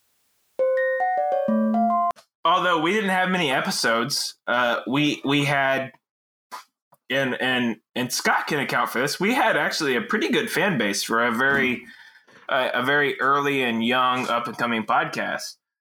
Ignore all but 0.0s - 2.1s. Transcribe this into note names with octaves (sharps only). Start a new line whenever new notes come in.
C5
A#6
F#5
D5
C#5
A3
F5
C6